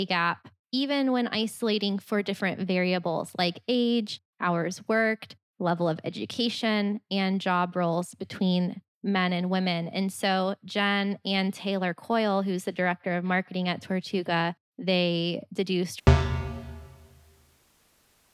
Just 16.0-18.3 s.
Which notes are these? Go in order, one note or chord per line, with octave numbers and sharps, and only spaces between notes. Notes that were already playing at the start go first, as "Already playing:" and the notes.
D#2 C3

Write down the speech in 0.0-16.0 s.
gap, even when isolating for different variables like age, hours worked, level of education, and job roles between men and women. And so Jen and Taylor Coyle, who's the director of marketing at Tortuga, they deduced